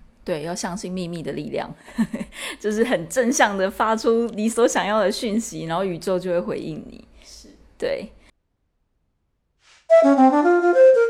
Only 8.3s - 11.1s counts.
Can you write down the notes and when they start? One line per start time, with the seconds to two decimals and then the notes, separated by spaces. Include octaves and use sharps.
9.90 E5
10.03 C#4
10.17 C4
10.31 D4
10.44 F4
10.61 F4
10.74 C5
10.95 A#4